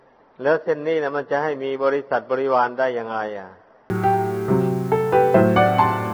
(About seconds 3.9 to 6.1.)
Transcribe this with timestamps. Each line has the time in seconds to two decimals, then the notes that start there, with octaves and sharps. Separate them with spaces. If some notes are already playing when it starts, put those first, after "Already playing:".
Already playing: A2 F#3 G4
4.03 G4
4.48 C3 F#3
4.92 A4
5.12 G4 B4
5.34 A2 F#3 C5 E5
5.56 D5 F#5
5.78 A5 C6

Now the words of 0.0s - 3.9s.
แล้วเส้นนี้นะมันจะให้มีบริษัทบริวารได้ยังไงอะ